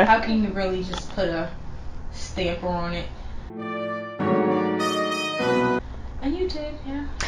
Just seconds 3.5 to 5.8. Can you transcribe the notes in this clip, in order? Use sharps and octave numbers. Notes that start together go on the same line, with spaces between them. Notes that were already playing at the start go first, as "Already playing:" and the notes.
Already playing: A2 F3 A3
D5
G#2 D#3 F#3 A3 D4 C#5
D5
D#5
D#5
C2 B2 F#3 B3 B4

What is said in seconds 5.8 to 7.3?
And you did, yeah.